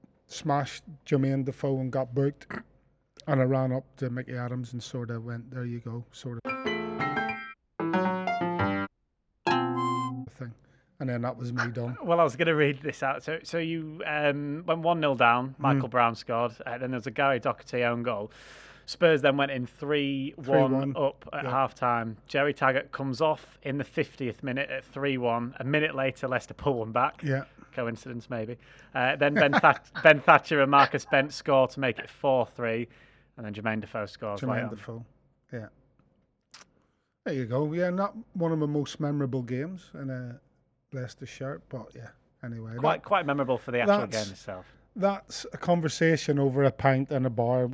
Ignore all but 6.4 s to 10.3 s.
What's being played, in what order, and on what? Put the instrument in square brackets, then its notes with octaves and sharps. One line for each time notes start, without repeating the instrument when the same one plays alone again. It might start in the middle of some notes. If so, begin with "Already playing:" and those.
[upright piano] C4 E6 D7
E1 A3 F4 B6 F#7
C2 D3 G5 E6 A#6 C7
A3 G5 G6
D7
[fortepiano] E3
F#3
F#3
F5
F3
G2
[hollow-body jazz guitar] B2 A5 [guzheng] C4 G#5 [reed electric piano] F4
[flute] C6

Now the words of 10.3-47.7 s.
of thing. And then that was me done. Well, I was going to read this out. So, so you um, went 1 0 down. Michael Brown scored. Uh, then there was a Gary Doherty own goal. Spurs then went in 3 1 3-1. up at Yeah. half time. Jerry Taggart comes off in the 50th minute at 3 1. A minute later, Leicester pull one back. Yeah. Coincidence, maybe. Uh, then Ben, That- ben Thatcher and Marcus Bent score to make it 4 3. And then Jermaine Defoe scores. Jermaine. Defoe. Yeah. There you go. Yeah, not one of my most memorable games in a Leicester shirt, but yeah. Anyway, Quite, that, quite memorable for the actual game itself. That's a conversation over a pint in a bar.